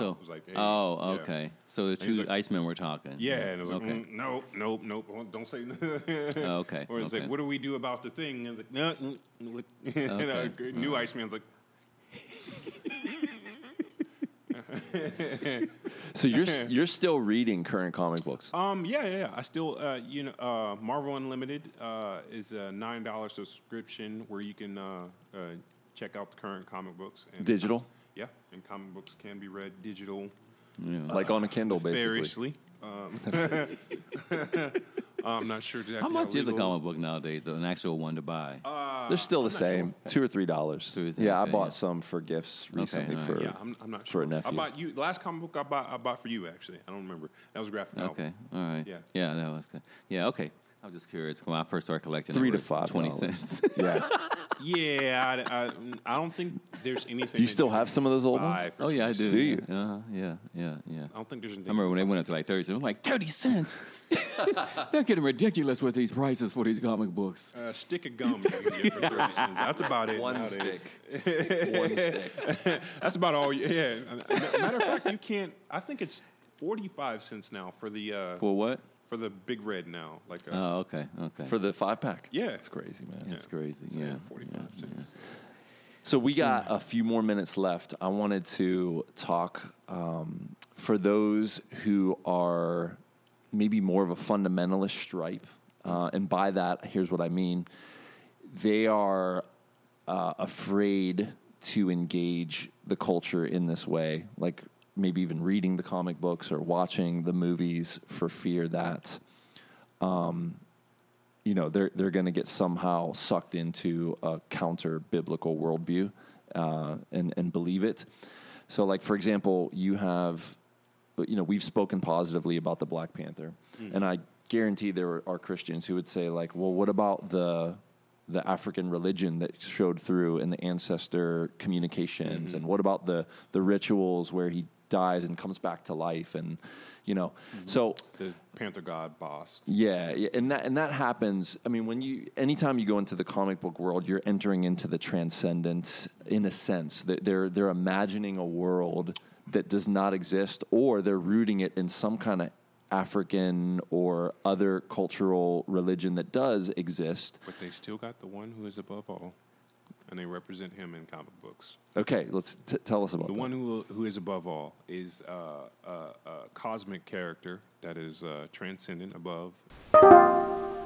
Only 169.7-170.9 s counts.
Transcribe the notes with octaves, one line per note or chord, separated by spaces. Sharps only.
D#5
G4
F4